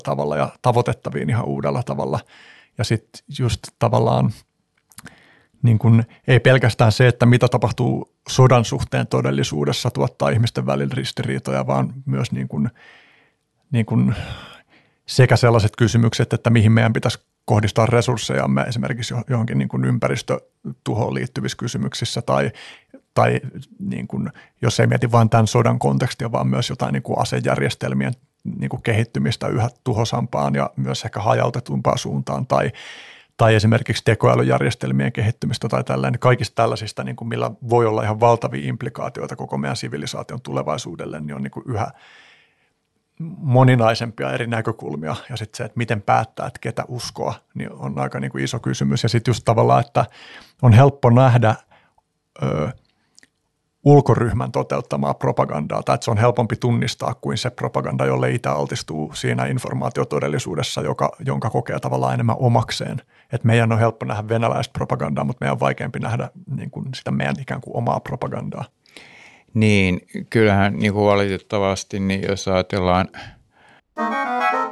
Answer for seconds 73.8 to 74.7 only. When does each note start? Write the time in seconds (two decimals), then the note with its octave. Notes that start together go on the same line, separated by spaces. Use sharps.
73.98 A3 A#3 D#4 D#5
74.11 C#4 D#5 G5 C#6
74.25 B3 B4 F5
74.40 E5 F#5 G#5 C#6
74.53 C4 A4 A#4 D#5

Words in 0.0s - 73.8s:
tavalla ja tavoitettaviin ihan uudella tavalla. Ja sitten just tavallaan niin kun, ei pelkästään se, että mitä tapahtuu sodan suhteen todellisuudessa tuottaa ihmisten välillä ristiriitoja, vaan myös niin kun, niin kun sekä sellaiset kysymykset, että mihin meidän pitäisi kohdistaa resurssejamme esimerkiksi johonkin niin kuin ympäristötuhoon liittyvissä kysymyksissä tai, tai niin kuin, jos ei mieti vain tämän sodan kontekstia, vaan myös jotain niin kuin asejärjestelmien niin kuin kehittymistä yhä tuhosampaan ja myös ehkä hajautetumpaan suuntaan tai, tai esimerkiksi tekoälyjärjestelmien kehittymistä tai tällainen. Kaikista tällaisista, niin kuin millä voi olla ihan valtavia implikaatioita koko meidän sivilisaation tulevaisuudelle, niin on niin kuin yhä– moninaisempia eri näkökulmia ja sitten se, että miten päättää, että ketä uskoa, niin on aika niin kuin iso kysymys. Ja sitten just tavallaan, että on helppo nähdä ulkoryhmän toteuttamaa propagandaa, tai että se on helpompi tunnistaa kuin se propaganda, jolle itse altistuu siinä informaatiotodellisuudessa, joka, jonka kokee tavallaan enemmän omakseen. Että meidän on helppo nähdä venäläistä propagandaa, mutta meidän on vaikeampi nähdä niin kuin sitä meidän ikään kuin omaa propagandaa. Niin, kyllähän niin kuin valitettavasti, niin jos ajatellaan